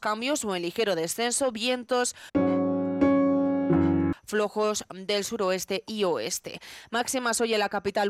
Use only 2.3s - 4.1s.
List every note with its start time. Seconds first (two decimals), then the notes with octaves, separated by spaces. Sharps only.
2.35 G#2 F#3 C#4
3.01 C#4
3.69 F#2 E3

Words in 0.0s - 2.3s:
cambios o en ligero descenso, vientos